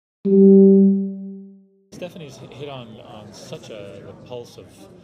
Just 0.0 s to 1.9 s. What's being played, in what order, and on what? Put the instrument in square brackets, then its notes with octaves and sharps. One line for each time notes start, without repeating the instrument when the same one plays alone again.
[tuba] G3